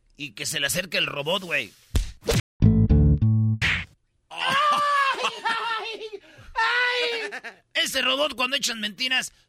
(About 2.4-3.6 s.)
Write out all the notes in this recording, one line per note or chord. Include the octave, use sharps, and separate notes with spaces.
A1 G#2 A3
A1 D2 D3 A3
A2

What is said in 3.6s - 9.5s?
¡Ay, ay, ay! Ese robot cuando echan mentiras,